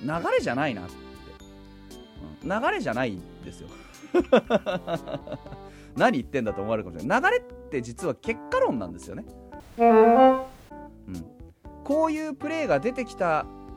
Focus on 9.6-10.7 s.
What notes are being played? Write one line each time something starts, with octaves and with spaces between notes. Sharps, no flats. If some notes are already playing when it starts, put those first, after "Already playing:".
A#3
A3
A#3
C4